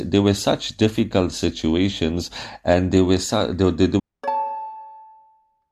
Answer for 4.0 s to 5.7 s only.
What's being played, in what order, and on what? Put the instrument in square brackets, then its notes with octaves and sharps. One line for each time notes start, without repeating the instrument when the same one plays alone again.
[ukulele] C#5 A5